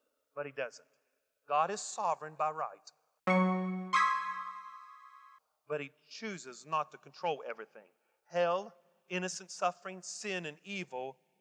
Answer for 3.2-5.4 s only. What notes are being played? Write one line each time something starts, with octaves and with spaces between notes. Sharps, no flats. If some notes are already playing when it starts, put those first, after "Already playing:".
F#3 C#6
C6 C#6 D#6 E6 G#6 B6